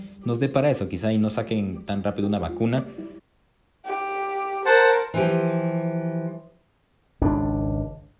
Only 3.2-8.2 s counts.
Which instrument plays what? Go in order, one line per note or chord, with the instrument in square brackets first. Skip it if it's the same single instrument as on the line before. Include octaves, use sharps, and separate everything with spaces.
[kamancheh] G4
[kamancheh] A#4 [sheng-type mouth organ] C5 F#5 A5
[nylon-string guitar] E3 F3 G4
[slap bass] G#1 C#2 D4